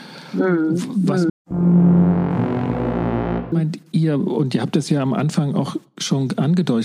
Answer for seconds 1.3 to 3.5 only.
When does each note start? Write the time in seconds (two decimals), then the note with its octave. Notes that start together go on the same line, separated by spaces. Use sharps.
1.51 F#1 F3
2.37 B2
2.69 A#1